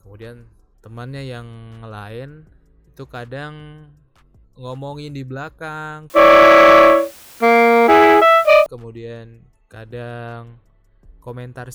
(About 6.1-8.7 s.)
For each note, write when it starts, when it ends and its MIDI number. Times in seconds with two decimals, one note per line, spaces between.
6.16 7.03 64
6.16 7.03 73
6.16 7.03 74
7.43 7.86 58
7.89 8.17 64
7.89 8.17 68
8.21 8.38 76
8.47 8.60 74
8.47 8.60 75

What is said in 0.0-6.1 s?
kemudian temannya yang lain itu kadang ngomongin di belakang